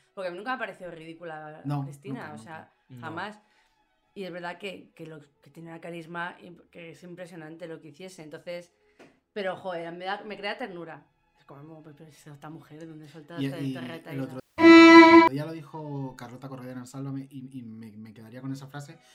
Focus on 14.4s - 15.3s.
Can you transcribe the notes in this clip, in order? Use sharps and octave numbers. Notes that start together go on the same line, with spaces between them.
E4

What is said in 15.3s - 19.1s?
día lo dijo Carlota Corredera en Sálvame y, y me, me quedaría con esa frase.